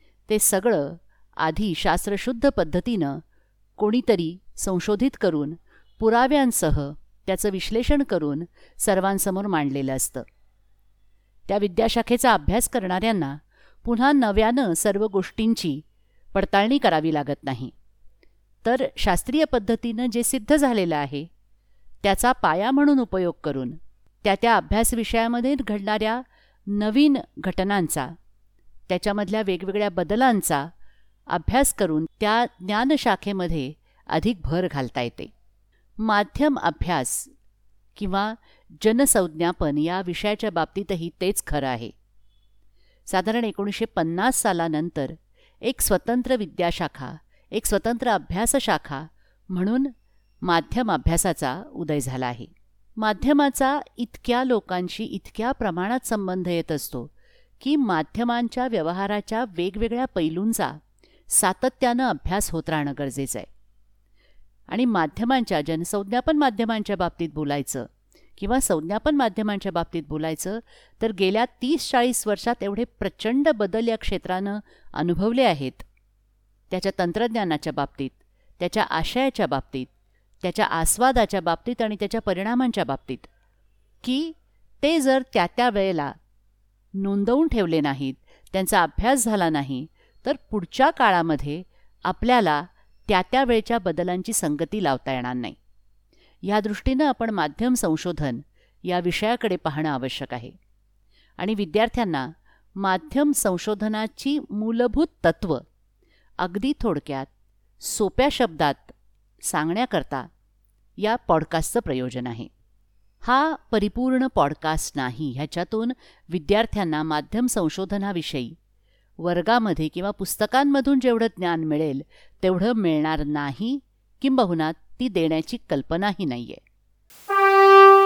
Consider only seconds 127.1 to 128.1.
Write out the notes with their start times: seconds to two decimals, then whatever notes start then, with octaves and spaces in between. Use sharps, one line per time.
127.31 G4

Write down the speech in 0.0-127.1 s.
ते सगळं आधी शास्त्रशुद्ध पद्धतीनं कोणीतरी संशोधित करून पुराव्यांसह त्याचं विश्लेषण करून सर्वांसमोर मांडलेलं असतं. त्या विद्याशाखेचा अभ्यास करणाऱ्यांना पुन्हा नव्यानं सर्व गोष्टींची पडताळणी करावी लागत नाही. तर शास्त्रीय पद्धतीनं जे सिद्ध झालेलं आहे त्याचा पाया म्हणून उपयोग करून त्या त्या अभ्यास विषयामध्ये घडणाऱ्या नवीन घटनांचा त्याच्यामधल्या वेगवेगळ्या बदलांचा अभ्यास करून त्या ज्ञानशाखेमध्ये अधिक भर घालता येते. माध्यम अभ्यास किंवा जनसंज्ञापन या विषयाच्या बाबतीतही तेच खरं आहे. साधारण एकोणीसशे पन्नास सालानंतर एक स्वतंत्र विद्याशाखा एक स्वतंत्र अभ्यासशाखा म्हणून माध्यम अभ्यासाचा उदय झाला आहे. माध्यमाचा इतक्या लोकांशी इतक्या प्रमाणात संबंध येत असतो की माध्यमांच्या व्यवहाराच्या वेगवेगळ्या पैलूंचा सातत्यानं अभ्यास होत राहणं गरजेचं आहे. आणि माध्यमांच्या जनसंज्ञापन माध्यमांच्या बाबतीत बोलायचं किंवा संज्ञापन माध्यमांच्या बाबतीत बोलायचं तर गेल्या तीस चाळीस वर्षात एवढे प्रचंड बदल या क्षेत्रानं अनुभवले आहेत. त्याच्या तंत्रज्ञानाच्या बाबतीत त्याच्या आशयाच्या बाबतीत त्याच्या आस्वादाच्या बाबतीत आणि त्याच्या परिणामांच्या बाबतीत की ते जर त्या त्या वेळेला नोंदवून ठेवले नाहीत त्यांचा अभ्यास झाला नाही तर पुढच्या काळामध्ये आपल्याला त्या त्या वेळच्या बदलांची संगती लावता येणार नाही. या दृष्टीनं आपण माध्यम संशोधन या विषयाकडे पाहणं आवश्यक आहे. आणि विद्यार्थ्यांना माध्यम संशोधनाची मूलभूत तत्त्व अगदी थोडक्यात सोप्या शब्दात सांगण्याकरता या पॉडकास्टचं प्रयोजन आहे. हा परिपूर्ण पॉडकास्ट नाही ह्याच्यातून विद्यार्थ्यांना माध्यम संशोधनाविषयी वर्गामध्ये किंवा पुस्तकांमधून जेवढं ज्ञान मिळेल तेवढं मिळणार नाही किंबहुना ती देण्याची कल्पनाही नाही आहे